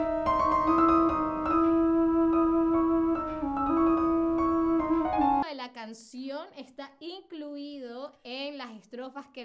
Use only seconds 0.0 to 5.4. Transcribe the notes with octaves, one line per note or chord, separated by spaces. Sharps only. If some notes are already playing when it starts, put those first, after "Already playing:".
Already playing: D#4 E5
C6
C#6
C6
E4 D#6
E6
D#6
D#4 D#6
E6
E4 D#6
D#6
C#6
D#4 E6
C#4
E6
E4 D#6
C#6
D#6
E4 D#6
C#6
D#4 C6
E4
D#4 F#5
G#5
C#4 A5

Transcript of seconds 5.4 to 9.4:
de la canción está incluido en las estrofas que